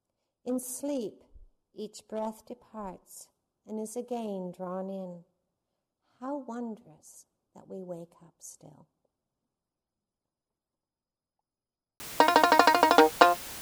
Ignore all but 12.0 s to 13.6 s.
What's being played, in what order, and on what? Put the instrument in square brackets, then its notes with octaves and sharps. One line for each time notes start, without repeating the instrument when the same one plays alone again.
[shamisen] D#4
F4
D#4
F4
D#4
F4
D#4
F4
D#4
F4
D#3 D#4
F3 F4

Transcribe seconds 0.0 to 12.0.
In sleep, each breath departs and is again drawn in. How wondrous that we wake up still.